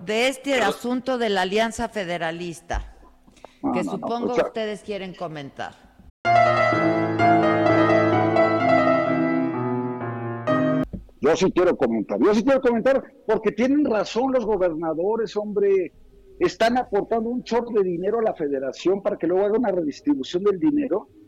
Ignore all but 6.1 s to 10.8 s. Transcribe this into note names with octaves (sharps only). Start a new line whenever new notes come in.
A#2 F5
E5
D#5
E5
A2 E3
A2 E3 F5
D#5
A2 E3 E5
D#5
E5
A2 E3 F#5
E5
C3 E3 F5
E5
D#5
E5
C3 E3
B2
A#2
C3 D#3 D#5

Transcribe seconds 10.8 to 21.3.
Yo sí quiero comentar, yo sí quiero comentar, porque tienen razón los gobernadores, hombre. Están aportando un chorro de dinero a la federación para que luego haga una redistribución del dinero